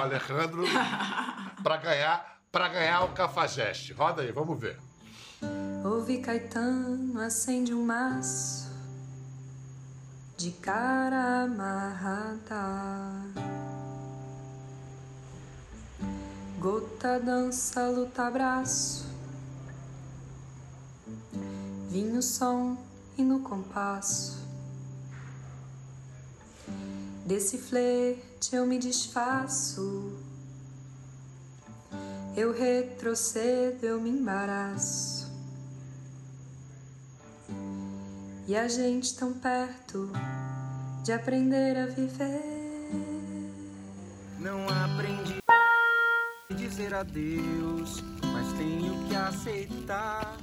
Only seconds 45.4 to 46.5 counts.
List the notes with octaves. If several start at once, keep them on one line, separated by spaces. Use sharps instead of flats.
A#4 A#5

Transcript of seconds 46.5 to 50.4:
a dizer adeus, mas tenho que aceitar